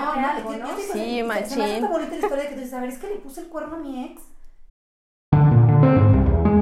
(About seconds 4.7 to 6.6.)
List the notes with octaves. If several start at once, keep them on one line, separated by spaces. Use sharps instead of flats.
D3
A#2
D3
C4
G#2
C2
E2
G#3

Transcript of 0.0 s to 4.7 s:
algo, Yo- yo ¿no? te digo, Sí, se- Se me hace machín. tan bonita la historia que tú dices, a ver, es que le puse el cuerno a mi ex.